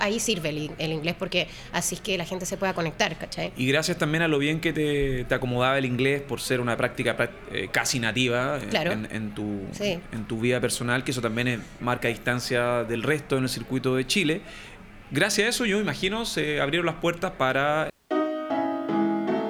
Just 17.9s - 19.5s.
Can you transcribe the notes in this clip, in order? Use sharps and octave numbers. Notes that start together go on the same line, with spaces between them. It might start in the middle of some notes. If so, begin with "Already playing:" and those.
D#4 F#4
C#4 E4
E3 G#3
F#3 A3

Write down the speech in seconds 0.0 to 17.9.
ahí sirve el, el inglés porque así es que la gente se pueda conectar, ¿cachai? Y gracias también a lo bien que te, te acomodaba el inglés por ser una práctica eh, casi nativa eh, Claro. en, en tu, Sí. en tu vida personal, que eso también es- marca distancia del resto en el circuito de Chile. Gracias a eso, yo imagino, se abrieron las puertas para